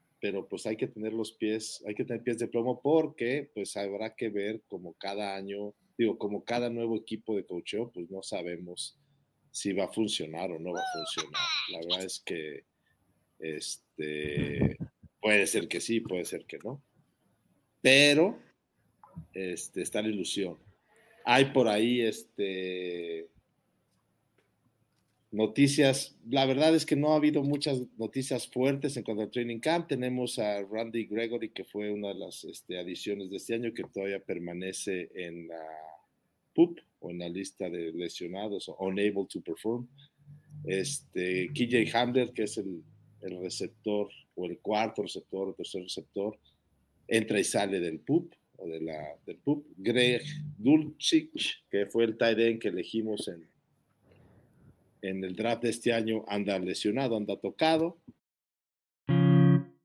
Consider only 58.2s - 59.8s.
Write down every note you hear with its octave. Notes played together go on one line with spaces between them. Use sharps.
C#3 F3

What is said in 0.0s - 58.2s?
pero pues hay que tener los pies, hay que tener pies de plomo porque pues habrá que ver como cada año, digo, como cada nuevo equipo de cocheo, pues no sabemos si va a funcionar o no va a funcionar. La verdad es que este, puede ser que sí, puede ser que no. Pero este, está la ilusión. Hay por ahí este, noticias. La verdad es que no ha habido muchas noticias fuertes en cuanto al training camp. Tenemos a Randy Gregory, que fue una de las este, adiciones de este año, que todavía permanece en la PUP o en la lista de lesionados o unable to perform. Este, KJ Hamler, que es el, receptor o el cuarto receptor o tercer receptor, entra y sale del PUP o de la, del PUP. Greg Dulcich, que fue el tight end que elegimos en, en el draft de este año, anda lesionado, anda tocado.